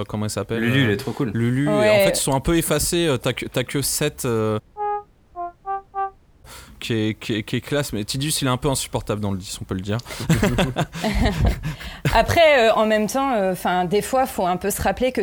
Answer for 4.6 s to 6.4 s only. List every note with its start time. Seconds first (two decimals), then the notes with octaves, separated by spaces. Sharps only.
4.78 G#4
5.37 F4
5.67 G4
5.96 G4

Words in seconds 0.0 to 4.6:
comment elle s'appelle Lulu, il est trop cool. Lulu, Ouais. en fait, ils sont un peu effacés. T'as que, t'as que 7